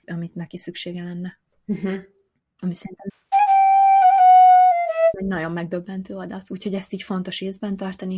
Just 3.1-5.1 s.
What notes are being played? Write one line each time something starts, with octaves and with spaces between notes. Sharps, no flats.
G5
G#5
G5
F#5
G5
F#5
F5
E5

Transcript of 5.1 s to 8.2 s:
egy nagyon megdöbbentő adat. Úgyhogy ezt így fontos észben tartani,